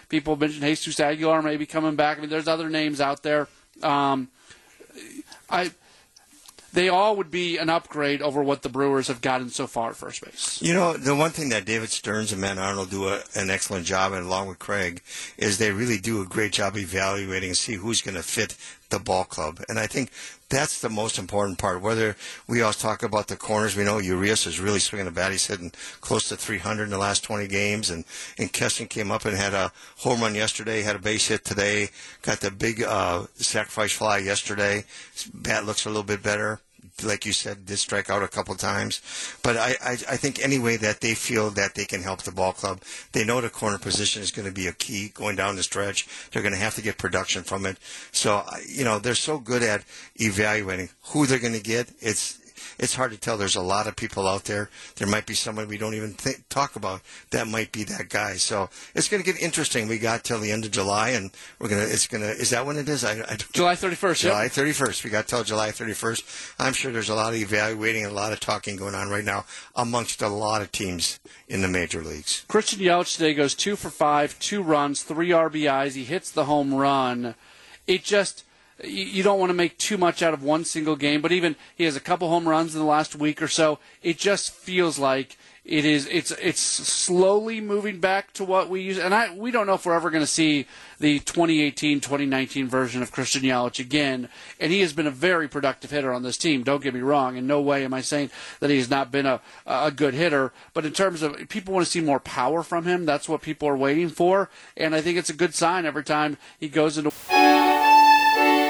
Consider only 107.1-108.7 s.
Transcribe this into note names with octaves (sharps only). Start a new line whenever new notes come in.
D4 F#4 A4 G#5
A5
D4 F#4 A4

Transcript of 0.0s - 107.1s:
People mentioned Jesus Aguilar maybe coming back. I mean, there's other names out there. Um, I they all would be an upgrade over what the Brewers have gotten so far at first base. You know, the one thing that David Stearns and Matt Arnold do a, an excellent job, and along with Craig, is they really do a great job evaluating and see who's going to fit the ball club. And I think that's the most important part. Whether we always talk about the corners, we know Urias is really swinging the bat. He's hitting close to 300 in the last 20 games, and and Keston came up and had a home run yesterday, had a base hit today, got the big uh, sacrifice fly yesterday. His bat looks a little bit better like you said, did strike out a couple times. But I, I, I think anyway that they feel that they can help the ball club. They know the corner position is going to be a key going down the stretch. They're going to have to get production from it. So, you know, they're so good at evaluating who they're going to get. It's, it's hard to tell. There's a lot of people out there. There might be someone we don't even think, talk about that might be that guy. So it's going to get interesting. We got till the end of July, and we're gonna. It's gonna. Is that when it is? I, I July 31st. July yep. 31st. We got till July 31st. I'm sure there's a lot of evaluating and a lot of talking going on right now amongst a lot of teams in the major leagues. Christian Yelich today goes two for five, two runs, three RBIs. He hits the home run. It just you don't want to make too much out of one single game, but even he has a couple home runs in the last week or so. It just feels like it is it's it's slowly moving back to what we use and I we don't know if we're ever going to see the 2018-2019 version of Christian Yelich again and he has been a very productive hitter on this team don't get me wrong in no way am I saying that he has not been a a good hitter but in terms of people want to see more power from him that's what people are waiting for and I think it's a good sign every time he goes into